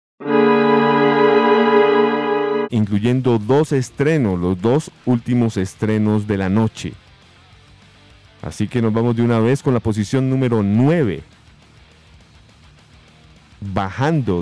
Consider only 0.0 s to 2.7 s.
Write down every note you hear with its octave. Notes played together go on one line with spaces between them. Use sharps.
D3 A#3 G#4 B5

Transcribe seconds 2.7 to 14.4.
incluyendo dos estrenos, los dos últimos estrenos de la noche. Así que nos vamos de una vez con la posición número 9. Bajando